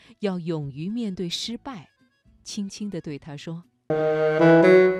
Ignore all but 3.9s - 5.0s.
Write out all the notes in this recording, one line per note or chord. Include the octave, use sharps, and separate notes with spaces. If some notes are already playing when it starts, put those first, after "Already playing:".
Already playing: D#3
E3
F#3